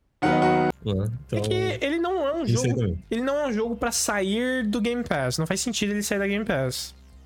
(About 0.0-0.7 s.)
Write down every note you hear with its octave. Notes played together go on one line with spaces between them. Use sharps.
D#2 D#3 F#3 B3 F#5
D#5
F#4 F#5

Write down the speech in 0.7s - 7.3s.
Né? Então, é que ele não é um jogo. Ele não é um jogo para sair do Game Pass. Não faz sentido ele sair da Game Pass.